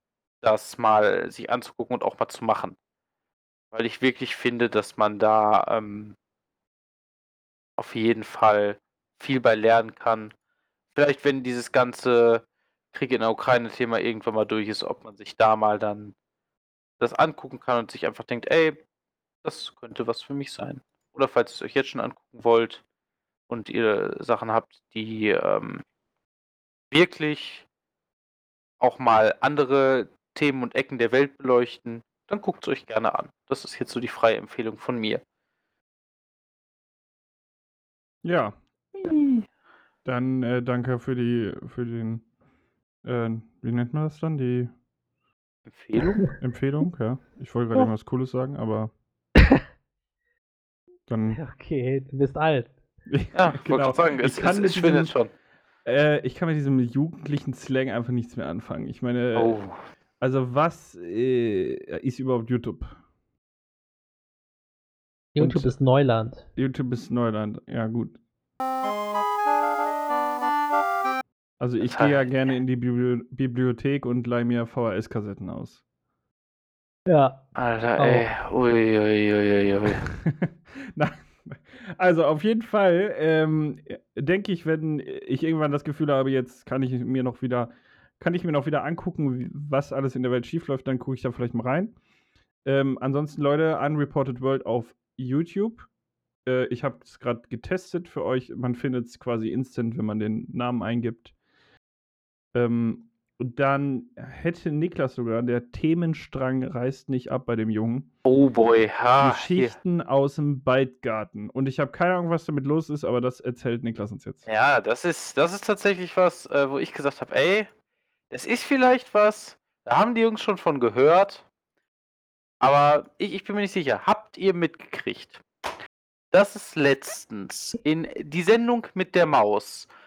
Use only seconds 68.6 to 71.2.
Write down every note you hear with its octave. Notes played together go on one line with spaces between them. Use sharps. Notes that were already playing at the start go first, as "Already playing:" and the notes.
Already playing: C4
G#3 C6
G#4 B5
G#5
D4
F5
D4
D#5
B3 D5
D4 D5
G4 F5
C4 G5